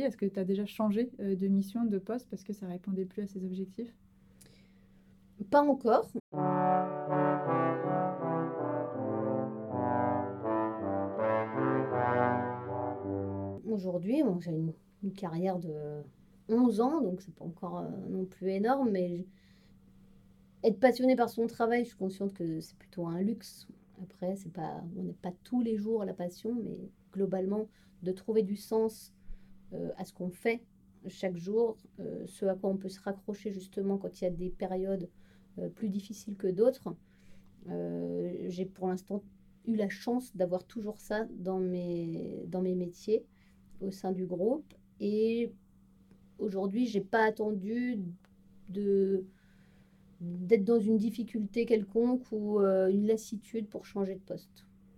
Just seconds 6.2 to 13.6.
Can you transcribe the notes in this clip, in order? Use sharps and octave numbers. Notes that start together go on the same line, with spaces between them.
D3 F#3
D3 F#3
C3 E3
D3 F#3
C3 E3
B2 D3
A2 C3
G2 B2
A2
G2
A2
A2 C3
G2 B2
G2 B2
G2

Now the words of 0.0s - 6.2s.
Est-ce que tu as déjà changé de mission, de poste, parce que ça répondait plus à ces objectifs? Pas encore.